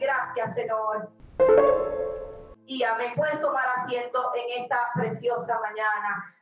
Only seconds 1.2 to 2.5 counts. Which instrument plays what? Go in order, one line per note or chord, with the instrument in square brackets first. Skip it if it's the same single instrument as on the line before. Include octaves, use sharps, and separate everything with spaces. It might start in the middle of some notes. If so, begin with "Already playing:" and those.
[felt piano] C5
A4
C#5
C5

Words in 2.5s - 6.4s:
Y amén. Puedes tomar asiento en esta preciosa mañana.